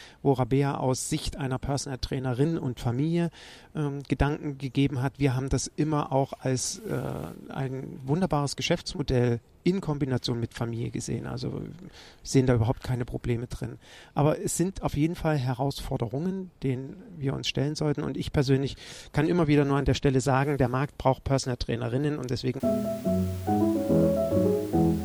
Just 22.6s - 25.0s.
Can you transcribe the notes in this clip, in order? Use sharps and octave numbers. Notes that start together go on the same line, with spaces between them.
B2 G#3 E5
E5
F#2 F#3 E5
G#2 G#3 F#5
E4
C#4
E2 E3 G#3 C#4
C#5
E5
G#2 F#3 C#5
G#4
E2 E3 G#3 F#5